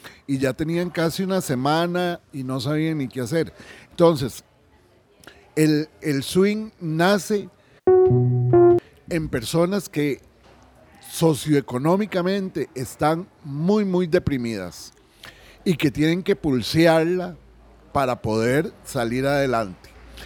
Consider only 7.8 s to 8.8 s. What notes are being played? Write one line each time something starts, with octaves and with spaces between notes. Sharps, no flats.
F#4
B2
F4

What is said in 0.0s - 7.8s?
y ya tenían casi una semana y no sabían ni qué hacer. Entonces, el, el swing nace